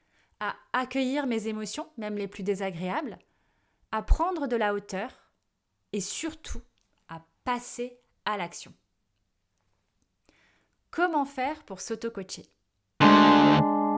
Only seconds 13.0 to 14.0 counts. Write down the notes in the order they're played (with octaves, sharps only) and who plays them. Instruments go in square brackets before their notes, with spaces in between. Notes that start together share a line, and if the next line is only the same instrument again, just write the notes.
[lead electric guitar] D2 D3 [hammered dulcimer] G#3 D4 C6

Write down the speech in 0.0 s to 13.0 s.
à accueillir mes émotions, même les plus désagréables, à prendre de la hauteur et surtout à passer à l'action. Comment faire pour s'auto-coacher